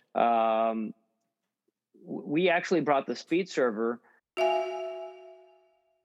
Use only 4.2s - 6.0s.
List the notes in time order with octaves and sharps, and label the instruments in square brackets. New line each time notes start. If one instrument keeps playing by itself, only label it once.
[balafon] F#4 E5 F5 G#5